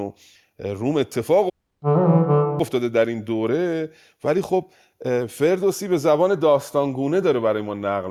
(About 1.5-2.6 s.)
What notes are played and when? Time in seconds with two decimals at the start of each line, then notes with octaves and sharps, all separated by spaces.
1.85 D3
1.98 F#3
2.06 E3
2.27 D3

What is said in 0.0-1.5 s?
و روم اتفاق